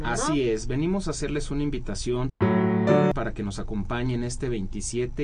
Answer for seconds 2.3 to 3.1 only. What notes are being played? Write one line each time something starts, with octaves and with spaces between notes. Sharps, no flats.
A2 F#3
D3 F#3 D5